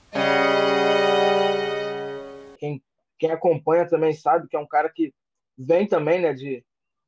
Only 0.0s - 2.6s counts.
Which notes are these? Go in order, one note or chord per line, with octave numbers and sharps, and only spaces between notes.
C#3 G3 D#5 F#5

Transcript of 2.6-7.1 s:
Quem, quem acompanha também sabe que é um cara que vem também, né, de,